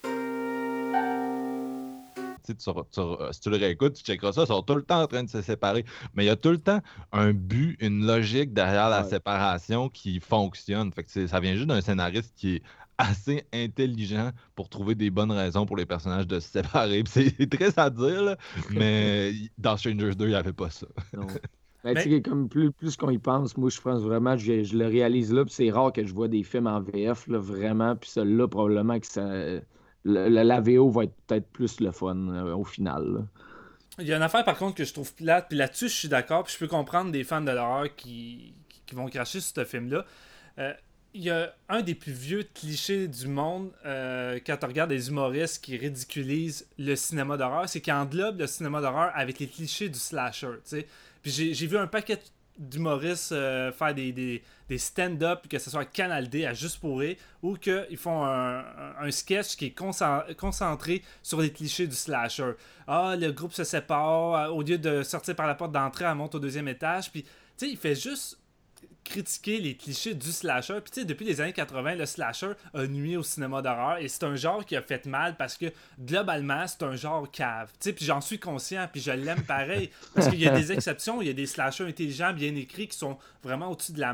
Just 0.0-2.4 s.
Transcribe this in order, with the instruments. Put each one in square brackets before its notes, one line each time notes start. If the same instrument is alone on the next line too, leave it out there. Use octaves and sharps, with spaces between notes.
[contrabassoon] C3 [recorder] A#4 [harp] C5
[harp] F#5 G5 A5
[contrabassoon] C3 [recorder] F#4